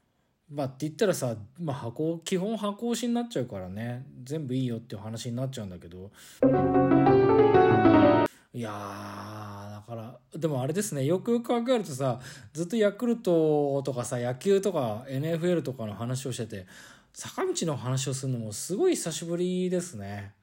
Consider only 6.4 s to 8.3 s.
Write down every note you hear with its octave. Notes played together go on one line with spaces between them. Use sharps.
C#3 C4
F#4
F#2
F#4
C#3 F#4
C#3 E4
A#2 G4
A#2
A4
A#2 G#4
F3 F#4
A2
A2 E4
D#4
F3 D4